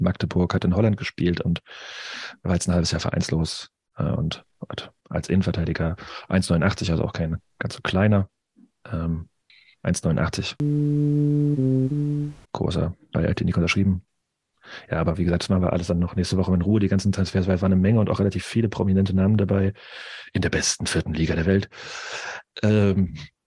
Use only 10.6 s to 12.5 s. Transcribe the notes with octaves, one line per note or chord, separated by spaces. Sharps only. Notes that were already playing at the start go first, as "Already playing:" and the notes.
Already playing: D3
C3
D3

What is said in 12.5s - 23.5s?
großer bei Altinic unterschrieben, ja, aber wie gesagt, das machen wir alles dann noch nächste Woche in Ruhe. Die ganzen Transfers, weil es waren eine Menge und auch relativ viele prominente Namen dabei in der besten vierten Liga der Welt. Ähm,